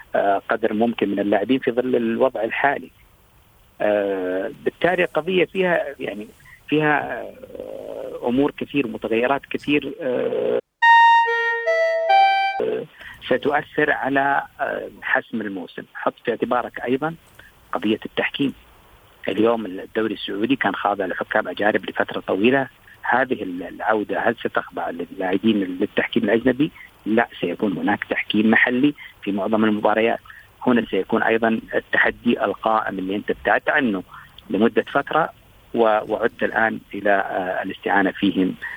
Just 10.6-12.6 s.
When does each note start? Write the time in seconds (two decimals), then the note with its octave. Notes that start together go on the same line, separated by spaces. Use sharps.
10.82 A#5
11.27 A#4
11.67 E5
12.10 G5